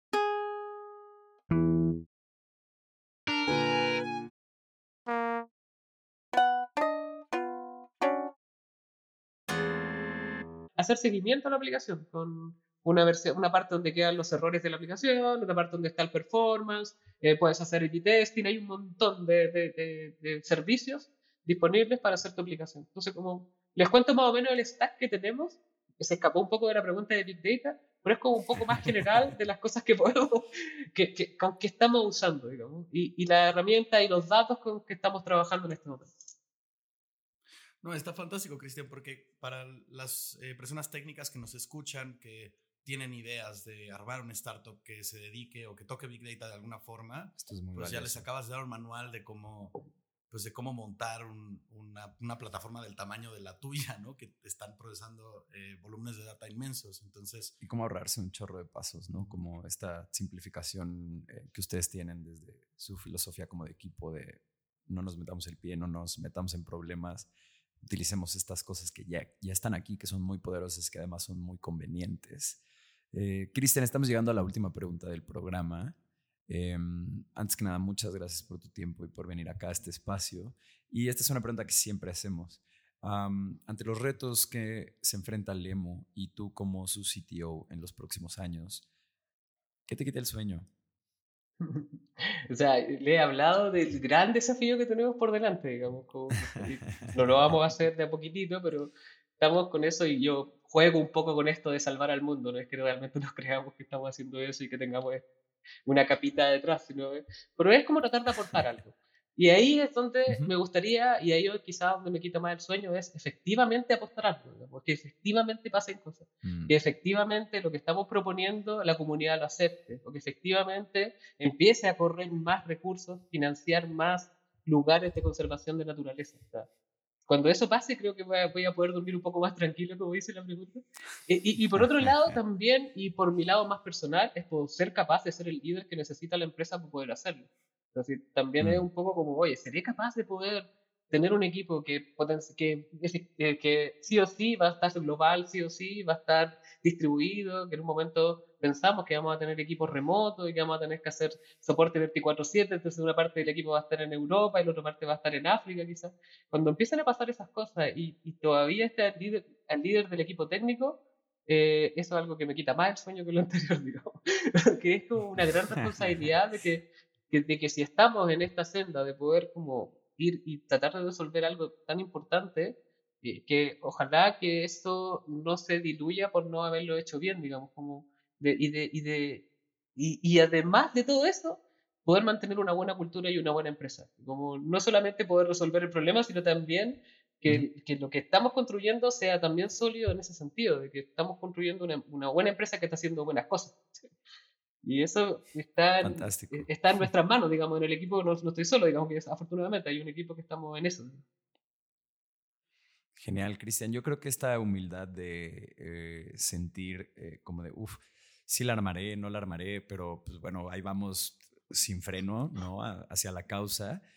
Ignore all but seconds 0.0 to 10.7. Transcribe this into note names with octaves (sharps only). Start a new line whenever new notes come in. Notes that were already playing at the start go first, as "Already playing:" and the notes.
G#4
E2 E3
D4 A#4
A#2 D3 B4 G#5
A#3
B3 F#5
D4 D#5
B3 F4
C#4 D4 F#4
E2 G#3 A3 C4 F4 F#5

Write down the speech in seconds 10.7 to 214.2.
hacer seguimiento a la aplicación, con una, versión, una parte donde quedan los errores de la aplicación, otra parte donde está el performance, eh, puedes hacer a testing, hay un montón de, de, servicios disponibles para hacer tu aplicación. Entonces, como les cuento más o menos el stack que tenemos, que se escapó un poco de la pregunta de Big Data, pero es como un poco más general de las cosas que podemos, que, que, con que estamos usando, digamos, y, y la herramienta y los datos con que estamos trabajando en este momento. No, está fantástico, Cristian, porque para las eh, personas técnicas que nos escuchan, que tienen ideas de armar un startup que se dedique o que toque Big Data de alguna forma, pues ya les acabas de dar un manual de cómo, pues de cómo montar una, una, plataforma del tamaño de la tuya, ¿no? Que están procesando eh, volúmenes de data inmensos. Entonces... Y cómo ahorrarse un chorro de pasos, ¿no? Como esta simplificación eh, que ustedes tienen desde su filosofía como de equipo de no nos metamos el pie, no nos metamos en problemas, utilicemos estas cosas que ya, ya están aquí, que son muy poderosas, que además son muy convenientes. Eh, Cristian, estamos llegando a la última pregunta del programa. Em, antes que nada, muchas gracias por tu tiempo y por venir acá a este espacio. Y esta es una pregunta que siempre hacemos. ante los retos que se enfrenta Lemo y tú como su CTO en los próximos años, ¿qué te quita el sueño? O sea, le he hablado del gran desafío que tenemos por delante, digamos. no lo vamos a hacer de a poquitito, pero estamos con eso y yo juego un poco con esto de salvar al mundo, no es que realmente nos creamos que estamos haciendo eso y que tengamos una capita detrás, sino, pero es como tratar de aportar algo. Y ahí es donde me gustaría, y ahí quizás donde me quita más el sueño, es efectivamente apostar algo, porque efectivamente pasen cosas, mm. que efectivamente lo que estamos proponiendo la comunidad lo acepte, porque efectivamente empiece a correr más recursos, financiar más lugares de conservación de naturaleza. Cuando eso pase, creo que voy a, poder dormir un poco más tranquilo, como dice la pregunta. Y, y, por otro lado, también, y por mi lado más personal, es poder ser capaz de ser el líder que necesita la empresa para poder hacerlo. Entonces, también es mm. un poco como, oye, ¿seré capaz de poder tener un equipo que, que, que, que sí o sí va a estar global, sí o sí va a estar distribuido, que en un momento pensamos que vamos a tener equipos remotos y que vamos a tener que hacer soporte 24/7, entonces una parte del equipo va a estar en Europa y la otra parte va a estar en África quizás. Cuando empiezan a pasar esas cosas y, y todavía está el líder, el líder del equipo técnico, eh, eso es algo que me quita más el sueño que lo anterior, digamos. que es como una gran responsabilidad de que, que, de que si estamos en esta senda de poder como ir y tratar de resolver algo tan importante, eh, que ojalá que esto no se diluya por no haberlo hecho bien, digamos, como y, de, y, de, y, además de todo eso, poder mantener una buena cultura y una buena empresa. Como no solamente poder resolver el problema, sino también que, que, lo que estamos construyendo sea también sólido en ese sentido, de que estamos construyendo una, una buena empresa que está haciendo buenas cosas. Y eso está en, está en nuestras manos, digamos, en el equipo no, no estoy solo, digamos que afortunadamente hay un equipo que estamos en eso. Genial, Cristian. Yo creo que esta humildad de eh, sentir eh, como de, uff, sí la armaré, no la armaré, pero pues bueno, ahí vamos sin freno, ¿no? hacia la causa.